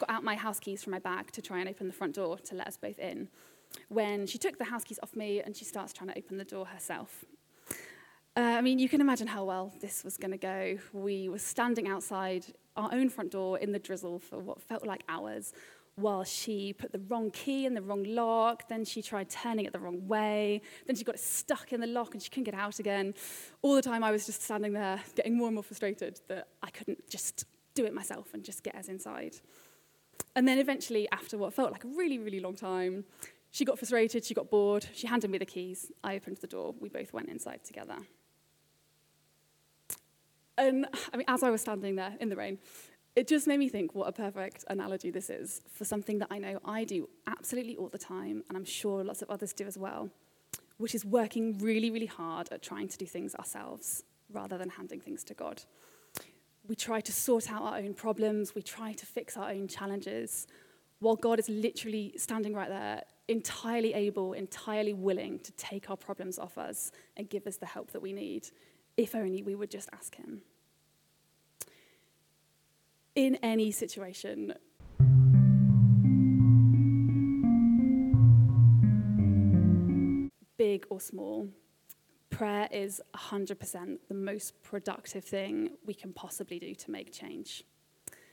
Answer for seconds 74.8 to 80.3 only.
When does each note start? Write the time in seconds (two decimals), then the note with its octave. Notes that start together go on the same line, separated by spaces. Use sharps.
75.00 C3
75.34 G3
75.69 A#2
76.04 C4
76.40 A#2
76.74 C#4
77.09 C#4
77.43 A#3
77.79 C4
78.13 A#2
78.49 A#2
78.83 G#3
79.19 G2
79.53 F3
79.89 C#4